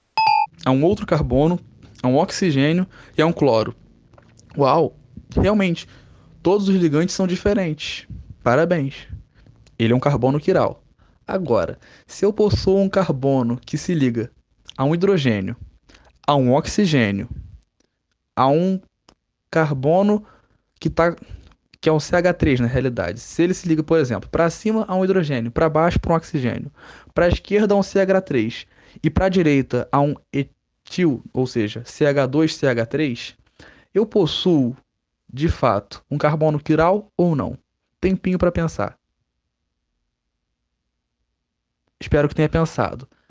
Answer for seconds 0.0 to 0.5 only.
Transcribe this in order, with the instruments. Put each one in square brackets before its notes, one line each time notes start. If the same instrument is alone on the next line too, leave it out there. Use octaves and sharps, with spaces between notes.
[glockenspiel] A5
G#5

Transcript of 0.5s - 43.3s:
a um outro carbono, a um oxigênio e a um cloro. Uau! Realmente, todos os ligantes são diferentes. Parabéns. Ele é um carbono quiral. Agora, se eu possuo um carbono que se liga a um hidrogênio, a um oxigênio, a um carbono que está que é um CH3 na realidade. Se ele se liga, por exemplo, para cima a um hidrogênio, para baixo para um oxigênio, para a esquerda a um CH3 e para a direita a um etil, ou seja, CH2CH3, eu possuo, de fato, um carbono quiral ou não? Tempinho para pensar. Espero que tenha pensado.